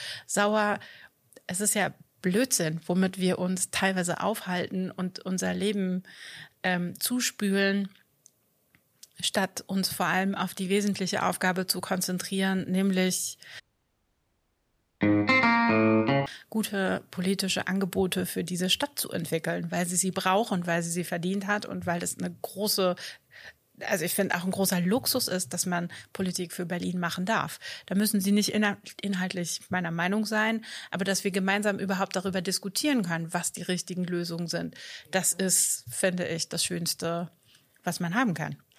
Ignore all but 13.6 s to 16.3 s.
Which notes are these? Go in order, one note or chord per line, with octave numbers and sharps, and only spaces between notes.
G#2
C4
A#3
A2
C#3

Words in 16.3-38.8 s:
gute politische Angebote für diese Stadt zu entwickeln, weil sie sie braucht und weil sie sie verdient hat und weil das eine große also ich finde auch ein großer Luxus ist, dass man Politik für Berlin machen darf. Da müssen sie nicht inhaltlich meiner Meinung sein, aber dass wir gemeinsam überhaupt darüber diskutieren können, was die richtigen Lösungen sind, das ist, finde ich, das Schönste, was man haben kann.